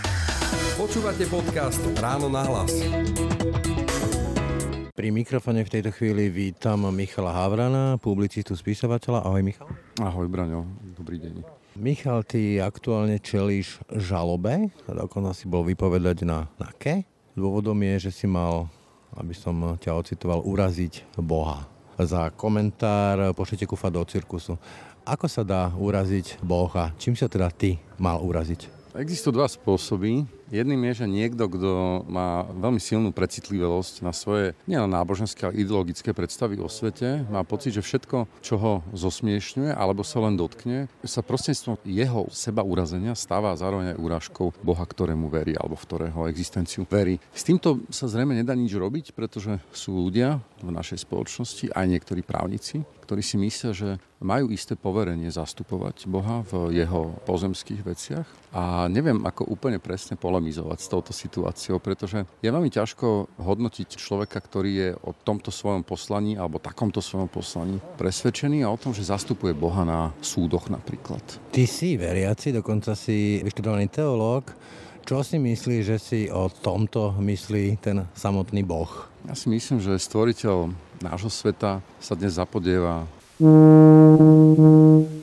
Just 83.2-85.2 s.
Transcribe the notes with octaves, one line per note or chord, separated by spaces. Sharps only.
D#3
D#3
D#3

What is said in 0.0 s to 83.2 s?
Počúvate podcast Ráno na hlas. Pri mikrofone v tejto chvíli vítam Michala Havrana, publicistu, spisovateľa. Ahoj Michal. Ahoj Braňo, dobrý deň. Michal, ty aktuálne čelíš žalobe, dokonca si bol vypovedať na NAKE. Dôvodom je, že si mal, aby som ťa ocitoval, uraziť Boha. Za komentár pošlite kufa do cirkusu. Ako sa dá uraziť Boha? Čím sa teda ty mal uraziť? Existujú dva spôsoby. Jedným je, že niekto, kto má veľmi silnú precitlivosť na svoje nielen náboženské, ale ideologické predstavy o svete, má pocit, že všetko, čo ho zosmiešňuje alebo sa len dotkne, sa prostredstvom jeho seba urazenia stáva zároveň aj úražkou Boha, ktorému verí alebo v ktorého existenciu verí. S týmto sa zrejme nedá nič robiť, pretože sú ľudia v našej spoločnosti, aj niektorí právnici, ktorí si myslia, že majú isté poverenie zastupovať Boha v jeho pozemských veciach a neviem, ako úplne presne polemizovať s touto situáciou, pretože je veľmi ťažko hodnotiť človeka, ktorý je o tomto svojom poslaní alebo takomto svojom poslaní presvedčený a o tom, že zastupuje Boha na súdoch napríklad. Ty si veriaci, dokonca si vyštudovaný teológ. Čo si myslíš, že si o tomto myslí ten samotný Boh? Ja si myslím, že stvoriteľ nášho sveta sa dnes zapodieva